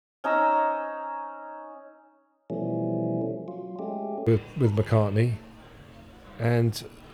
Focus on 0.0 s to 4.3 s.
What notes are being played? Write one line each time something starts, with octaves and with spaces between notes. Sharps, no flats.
C#4 D#4 A#5 E6
B2 E3 F3 G3 A3 C#4
F#3 F4
G#3 A3 C#4 G4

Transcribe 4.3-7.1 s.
with with McCartney, and